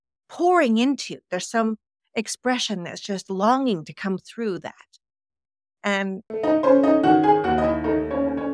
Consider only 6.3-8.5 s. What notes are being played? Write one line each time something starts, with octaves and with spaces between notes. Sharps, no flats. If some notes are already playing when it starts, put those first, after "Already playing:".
Already playing: A3
D#4 D#5
C#4 C5
D#4 D#5
D#3 F#4 F#5
G#4 G#5
D#2 F#4 F#5
D#5
E4 E5
A3 D#4 D#5
C#4 C#5
C#4
C#4 C#5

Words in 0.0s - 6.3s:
pouring into. There's some expression that's just longing to come through that. And